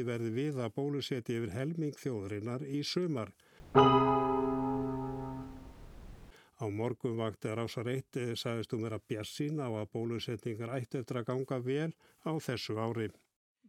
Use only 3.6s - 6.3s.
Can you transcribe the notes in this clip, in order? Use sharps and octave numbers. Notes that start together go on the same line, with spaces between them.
C3 G#4 B5 D#6 F#7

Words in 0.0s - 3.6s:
verði við að bóluseti yfir helming þjóðurinnar í sumar.